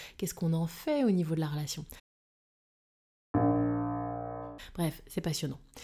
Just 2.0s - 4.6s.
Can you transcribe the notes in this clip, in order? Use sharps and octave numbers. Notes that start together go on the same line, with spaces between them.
A#1